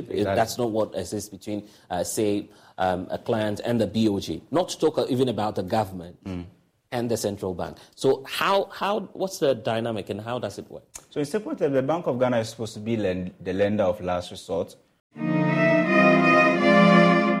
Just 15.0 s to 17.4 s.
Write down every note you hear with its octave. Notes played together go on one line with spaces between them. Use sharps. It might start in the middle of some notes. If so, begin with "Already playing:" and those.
D3 F3 A#3 D#4
E5
E3 G3 C4 F4 D#5
D#5
F3 G#3 C4 F4 D5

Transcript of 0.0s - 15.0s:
Exactly. Exactly. That's not what exists between, uh, say, um, a client and the BOG. Not to talk even about the government mm. and the central bank. So, how, how, what's the dynamic and how does it work? So, in simple terms, the Bank of Ghana is supposed to be lend, the lender of last resort